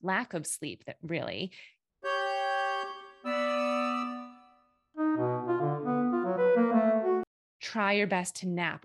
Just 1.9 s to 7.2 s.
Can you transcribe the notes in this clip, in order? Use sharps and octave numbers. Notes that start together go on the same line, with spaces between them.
G4 C#5 G6
B3 D5 E6
D#4
B2
F4
D3
B3
F4
F#3
B4
A#3
A3
F#4